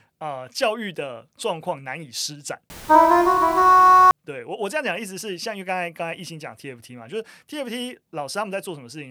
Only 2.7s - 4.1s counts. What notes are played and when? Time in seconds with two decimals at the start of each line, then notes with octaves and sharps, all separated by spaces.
2.89 D#4
2.94 E4
3.10 F4
3.26 F#4
3.41 E4
3.56 F#4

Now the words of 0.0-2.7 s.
呃教育的状况难以施展。